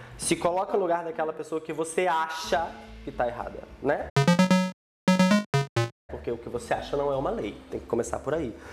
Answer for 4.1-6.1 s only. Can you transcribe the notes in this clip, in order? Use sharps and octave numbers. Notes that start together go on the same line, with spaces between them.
C#3
F3
F#3
F#3
F#3
F#3
G#3
C#3
A#2